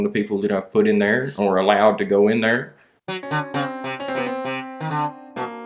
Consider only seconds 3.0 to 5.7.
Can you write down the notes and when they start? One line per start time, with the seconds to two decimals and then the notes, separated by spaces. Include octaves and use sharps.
3.08 F#3
3.23 C#4
3.31 D3
3.54 C#3 C4
3.84 C3
4.00 C#4
4.08 C4
4.15 C3 B3
4.26 C4
4.45 C3
4.80 D#3
4.91 D3
5.36 B2 A#3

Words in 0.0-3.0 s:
the people that I've put in there or allowed to go in there.